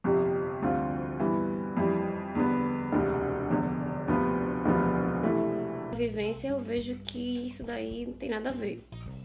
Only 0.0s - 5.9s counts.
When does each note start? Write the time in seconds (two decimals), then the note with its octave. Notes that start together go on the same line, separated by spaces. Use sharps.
0.04 G1 F2 C3 G3
0.62 D2 D3 G3 C4 F4
1.19 G2 E3 B3
1.77 F2 E3 G3
2.35 E2 D3 G3 B3
2.92 E1 D2 C3
3.50 F1 E2 D3
4.08 D2 C3 F3 B3
4.66 E1 D2 C3 F3 B3
5.23 C3 E3 A3 E4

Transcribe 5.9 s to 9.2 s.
vivência, eu vejo que isso daí não tem nada a ver